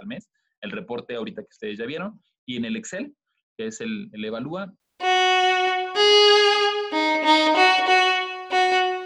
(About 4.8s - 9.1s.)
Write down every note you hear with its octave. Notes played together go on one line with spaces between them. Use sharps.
F#4
G#4
D#4
D#4
F#4
F#4
F#4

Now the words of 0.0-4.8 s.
al mes, el reporte ahorita que ustedes ya vieron, y en el Excel, que es el, Evalúa,